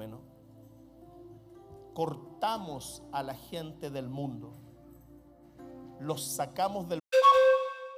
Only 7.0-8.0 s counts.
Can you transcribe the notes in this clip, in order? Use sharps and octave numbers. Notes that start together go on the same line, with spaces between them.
C5
C#6
C5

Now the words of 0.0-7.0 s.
menos cortamos a la gente del mundo. Los sacamos del